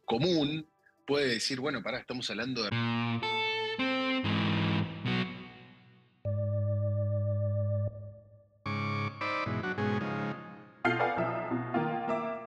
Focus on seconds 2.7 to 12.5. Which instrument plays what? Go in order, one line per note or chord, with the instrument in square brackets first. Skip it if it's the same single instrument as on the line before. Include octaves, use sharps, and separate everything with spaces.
[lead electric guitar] A#2
A4
C4
G#2 E3
B2 F#3
[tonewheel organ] G#2 D5
[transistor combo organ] G#2 C#3 C#6 D6
D#4 C5 D5 B5 D6 E6
G#2 B2 E3
F#3 D4 F#4
G#2 B2 G#3 C#4 G#4
C#3 F3 G#3 D#4
[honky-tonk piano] B2 F4 A4 F6 G6 C7
A4 B4 D5 F5 F#5 G#5
B1 F3 E5
B2
D#3 A#3 F4
A#3 E5 D6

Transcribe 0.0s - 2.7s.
común puede decir, bueno, pará, estamos hablando de